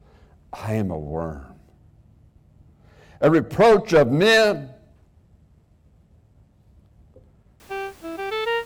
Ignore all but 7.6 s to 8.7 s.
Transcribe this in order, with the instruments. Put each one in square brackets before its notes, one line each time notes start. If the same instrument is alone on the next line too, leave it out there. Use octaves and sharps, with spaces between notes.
[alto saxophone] G4
E4
G4
A4
A#4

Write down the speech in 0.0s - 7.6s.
I am a worm a reproach of men.